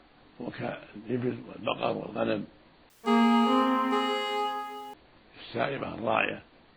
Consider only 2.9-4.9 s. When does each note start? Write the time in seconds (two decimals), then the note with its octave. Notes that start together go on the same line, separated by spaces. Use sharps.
3.06 A#3 G#4
3.49 C4
3.92 G#4